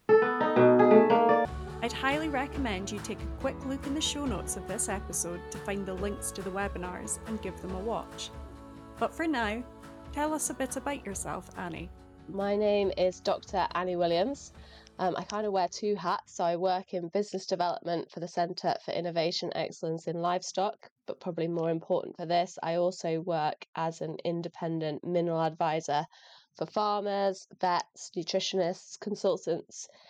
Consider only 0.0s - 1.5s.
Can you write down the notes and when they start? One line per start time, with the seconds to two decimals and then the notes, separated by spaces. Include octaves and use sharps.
0.09 A4
0.22 B3
0.40 D#4
0.56 B2
0.79 G#4
0.91 A3
1.10 A#3
1.29 D5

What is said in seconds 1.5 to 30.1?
I'd highly recommend you take a quick look in the show notes of this episode to find the links to the webinars and give them a watch. But for now, tell us a bit about yourself, Annie. My name is Dr. Annie Williams. Um, I kind of wear two hats. So I work in business development for the Centre for Innovation Excellence in Livestock, but probably more important for this, I also work as an independent mineral advisor for farmers, vets, nutritionists, consultants,